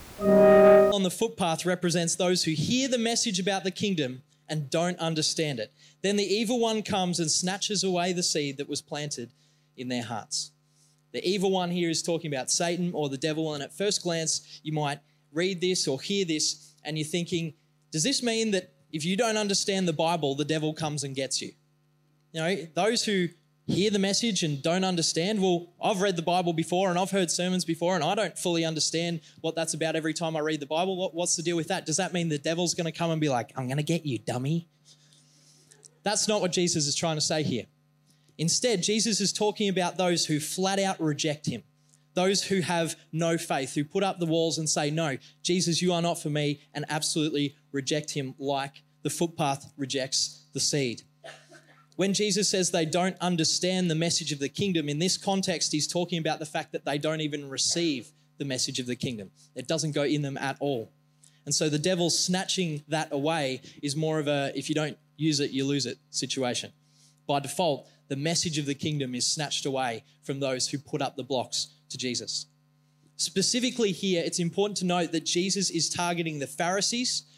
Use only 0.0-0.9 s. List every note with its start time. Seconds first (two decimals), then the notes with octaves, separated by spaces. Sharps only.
0.22 G#1 G3 D#5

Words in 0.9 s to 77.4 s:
on the footpath represents those who hear the message about the kingdom and don't understand it. Then the evil one comes and snatches away the seed that was planted in their hearts. The evil one here is talking about Satan or the devil, and at first glance, you might read this or hear this and you're thinking, does this mean that if you don't understand the Bible, the devil comes and gets you? You know, those who hear the message and don't understand, well, I've read the Bible before and I've heard sermons before and I don't fully understand what that's about every time I read the Bible. What, what's the deal with that? Does that mean the devil's going to come and be like, I'm going to get you, dummy? That's not what Jesus is trying to say here. Instead, Jesus is talking about those who flat out reject him those who have no faith, who put up the walls and say, No, Jesus, you are not for me, and absolutely reject him like the footpath rejects the seed. When Jesus says they don't understand the message of the kingdom, in this context, he's talking about the fact that they don't even receive the message of the kingdom. It doesn't go in them at all. And so the devil snatching that away is more of a if you don't use it, you lose it situation. By default, the message of the kingdom is snatched away from those who put up the blocks to Jesus. Specifically, here, it's important to note that Jesus is targeting the Pharisees,